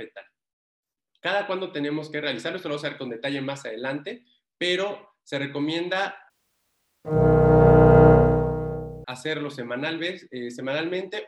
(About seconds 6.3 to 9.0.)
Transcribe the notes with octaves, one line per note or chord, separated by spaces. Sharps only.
B1 D#3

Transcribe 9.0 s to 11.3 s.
hacerlo eh, semanalmente